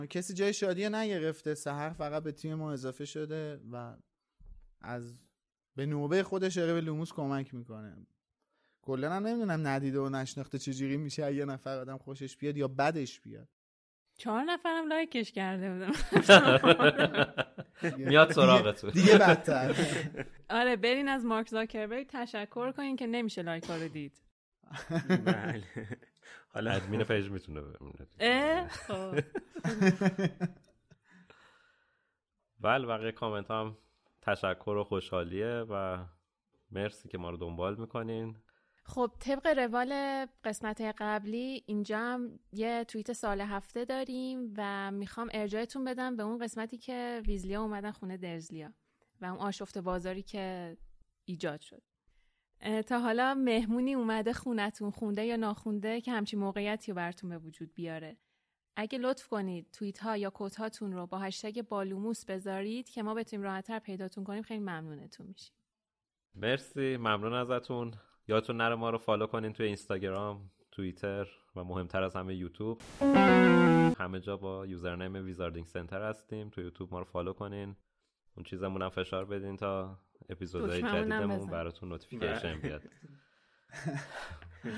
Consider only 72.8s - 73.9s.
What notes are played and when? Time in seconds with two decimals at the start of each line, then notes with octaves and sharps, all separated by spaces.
73.01 C#4
73.14 G3 C4
73.28 F#3 B3
73.47 F3
73.67 E3